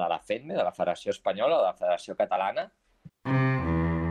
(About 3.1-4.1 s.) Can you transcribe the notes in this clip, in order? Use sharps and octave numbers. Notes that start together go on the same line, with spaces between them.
C3
E2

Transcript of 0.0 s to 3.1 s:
de la FEDME, de la Federació Espanyola o de la Federació Catalana,